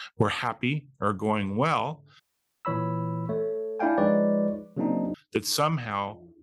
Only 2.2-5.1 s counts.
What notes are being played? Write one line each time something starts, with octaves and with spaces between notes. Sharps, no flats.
A#2 E3 C#5 B5 E6
A3 C#5
D4 E4 D5 F5 G5 G#5
F3 G#3 D#4 B4 C#5 D5
C#3 F#3 A#3 C4 D4 D#4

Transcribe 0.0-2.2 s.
were happy or going well,